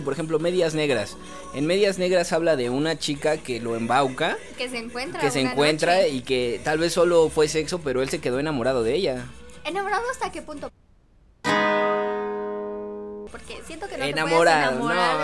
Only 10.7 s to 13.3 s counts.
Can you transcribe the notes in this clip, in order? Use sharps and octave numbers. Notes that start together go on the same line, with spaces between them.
G#3 B3 D#4 B4